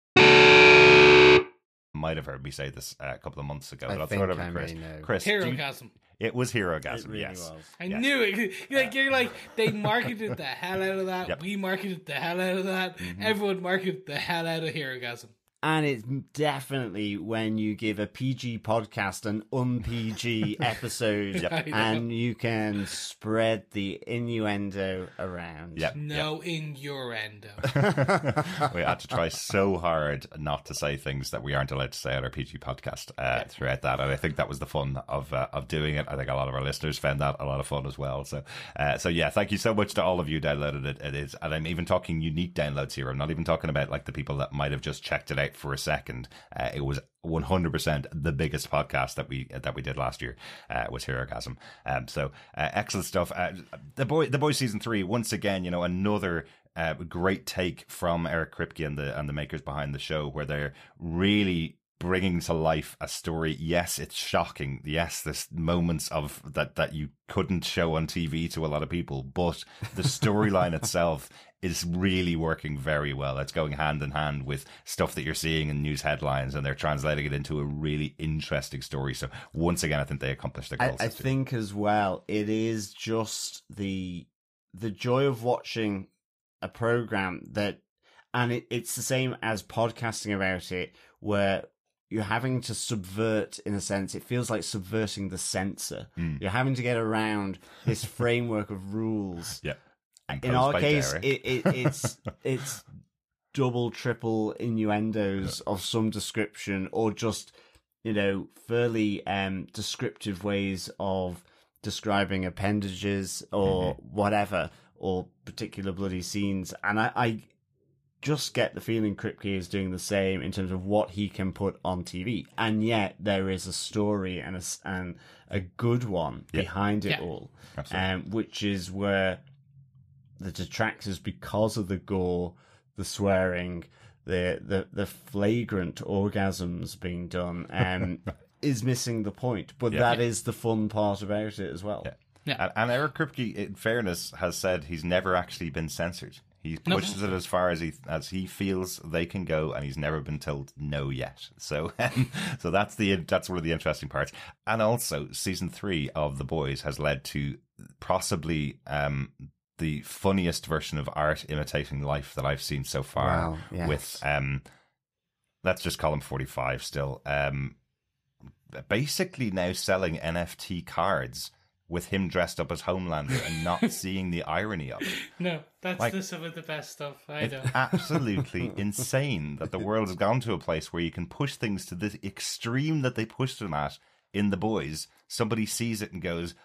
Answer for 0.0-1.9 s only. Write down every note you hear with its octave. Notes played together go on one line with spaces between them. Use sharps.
F#4 A4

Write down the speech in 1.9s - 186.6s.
might have heard me say this uh, a couple of months ago. I but I'll think throw it over I to Chris. may know. Chris, do you- Herogasm. It was Herogasm. It really yes, was. I Yes. knew it. You're like, you're like, they marketed the hell out of that. Yep. We marketed the hell out of that. Mm-hmm. Everyone marketed the hell out of Herogasm. And it's definitely when you give a PG podcast an un-PG episode and you can spread the innuendo around. Yep. No innuendo. we had to try so hard not to say things that we aren't allowed to say on our PG podcast uh, throughout that, and I think that was the fun of uh, of doing it. I think a lot of our listeners found that a lot of fun as well. So, uh, so yeah, thank you so much to all of you downloaded it. It is, and I'm even talking unique downloads here. I'm not even talking about like the people that might have just checked it out for a second. Uh, it was 100% the biggest podcast that we that we did last year uh, was Herogasm. Um, so uh, excellent stuff. Uh, the boy, the boy season three once again. You know another uh, great take from Eric Kripke and the and the makers behind the show, where they're really bringing to life a story. Yes, it's shocking. Yes, there's moments of that that you couldn't show on TV to a lot of people, but the storyline itself is really working very well. It's going hand in hand with stuff that you're seeing in news headlines, and they're translating it into a really interesting story. So once again, I think they accomplished their goals. I, I think as well, it is just the the joy of watching a program that, and it, it's the same as podcasting about it, where you're having to subvert, in a sense, it feels like subverting the censor. Hmm. You're having to get around this framework of rules. yeah. In our case, it, it, it's, it's double, triple innuendos of some description or just, you know, fairly, um, descriptive ways of describing appendages or Mm-hmm. whatever or particular bloody scenes. And I, I just get the feeling Kripke is doing the same in terms of what he can put on TV. And yet there is a story and a, s- and a good one behind it Yeah. all. Um, which is where the detractors, because of the gore, the swearing, the, the, the flagrant orgasms being done, um, is missing the point. But that is the fun part about it as well. Yeah. And, and Eric Kripke, in fairness, has said he's never actually been censored. He pushes it as far as he as he feels they can go, and he's never been told no yet. So, um, so that's the that's one of the interesting parts. And also, season three of The Boys has led to possibly um, the funniest version of art imitating life that I've seen so far. Wow, yes. With um, let's just call him forty five still. Um, basically now selling NFT cards with him dressed up as Homelander and not seeing the irony of it. No, that's Like- the some of the best stuff. I know. Absolutely insane that the world has gone to a place where you can push things to the extreme that they pushed them at in The Boys. Somebody sees it and goes,